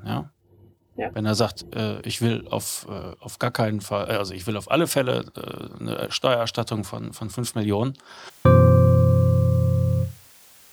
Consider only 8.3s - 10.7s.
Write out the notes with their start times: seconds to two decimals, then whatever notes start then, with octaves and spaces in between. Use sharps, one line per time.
8.45 F#2 B2 E3 C5 D6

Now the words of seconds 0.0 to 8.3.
ja. Ja. Wenn er sagt, äh, ich will auf, äh, auf gar keinen Fall, äh, also ich will auf alle Fälle äh, eine Steuererstattung von, von 5 Millionen